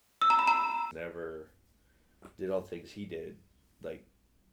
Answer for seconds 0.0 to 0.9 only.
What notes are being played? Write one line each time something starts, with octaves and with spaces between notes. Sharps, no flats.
E6
A#5
B5
A#5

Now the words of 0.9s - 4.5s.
never did all the things he did, like,